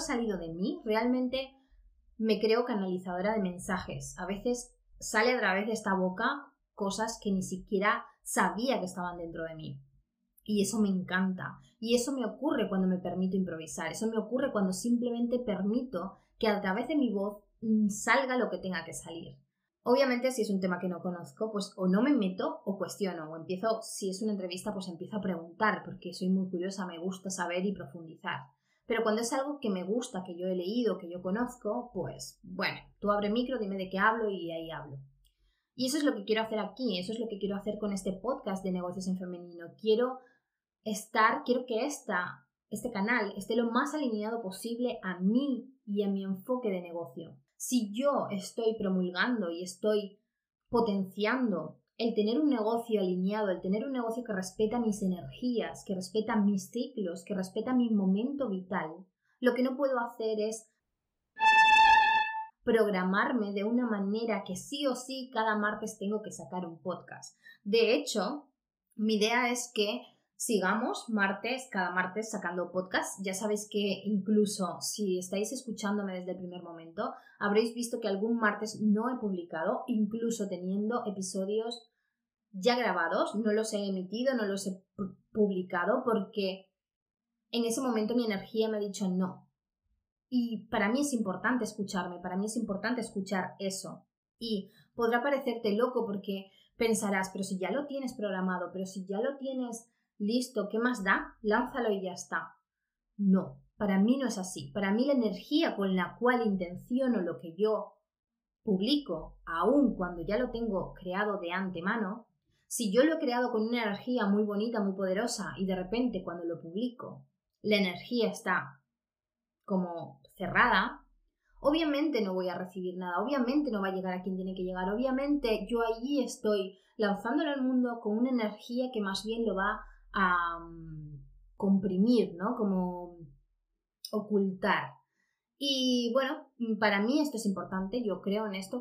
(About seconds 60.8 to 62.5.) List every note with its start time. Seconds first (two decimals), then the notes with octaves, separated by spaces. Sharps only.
61.43 A5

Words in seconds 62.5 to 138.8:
programarme de una manera que sí o sí cada martes tengo que sacar un podcast. De hecho, mi idea es que sigamos martes, cada martes sacando podcast. Ya sabéis que incluso si estáis escuchándome desde el primer momento, habréis visto que algún martes no he publicado, incluso teniendo episodios ya grabados, no los he emitido, no los he publicado porque en ese momento mi energía me ha dicho no. Y para mí es importante escucharme, para mí es importante escuchar eso. Y podrá parecerte loco porque pensarás, pero si ya lo tienes programado, pero si ya lo tienes listo, ¿qué más da? Lánzalo y ya está. No, para mí no es así. Para mí la energía con la cual intenciono lo que yo publico, aun cuando ya lo tengo creado de antemano, si yo lo he creado con una energía muy bonita, muy poderosa, y de repente cuando lo publico, la energía está como cerrada, obviamente no voy a recibir nada, obviamente no va a llegar a quien tiene que llegar, obviamente yo allí estoy lanzándolo al mundo con una energía que más bien lo va a mm, comprimir, ¿no? Como ocultar. Y bueno, para mí esto es importante, yo creo en esto,